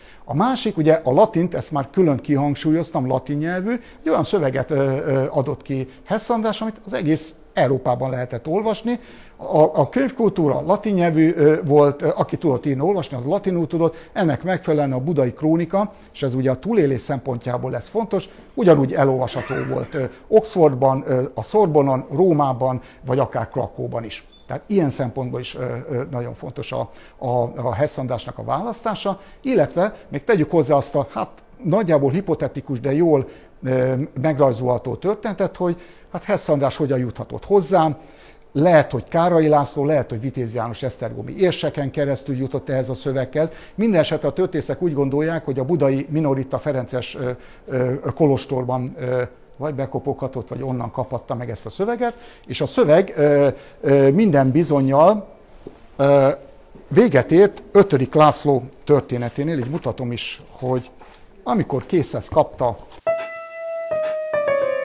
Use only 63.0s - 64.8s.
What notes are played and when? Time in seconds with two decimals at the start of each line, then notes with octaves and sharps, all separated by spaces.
63.07 E5
63.91 D#5
64.33 D5
64.48 C#5
64.62 C5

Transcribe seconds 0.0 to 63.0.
A másik, ugye a latint, ezt már külön kihangsúlyoztam, latin nyelvű, egy olyan szöveget adott ki Hess András, amit az egész Európában lehetett olvasni. A, a könyvkultúra latin nyelvű volt, aki tudott írni, olvasni, az latinul tudott, ennek megfelelően a budai krónika, és ez ugye a túlélés szempontjából lesz fontos, ugyanúgy elolvasható volt Oxfordban, a Sorbonon, Rómában, vagy akár Krakóban is. Tehát ilyen szempontból is nagyon fontos a, a, a Hessandásnak a választása, illetve még tegyük hozzá azt a hát nagyjából hipotetikus, de jól megrajzolható történetet, hogy hát Hess András hogyan juthatott hozzám, lehet, hogy Kárai László, lehet, hogy Vitéz János Esztergomi érseken keresztül jutott ehhez a szöveghez. Minden esetre a történészek úgy gondolják, hogy a budai minorita Ferences kolostorban vagy bekopoghatott, vagy onnan kapatta meg ezt a szöveget, és a szöveg minden bizonyal véget ért 5. László történeténél, így mutatom is, hogy amikor készhez kapta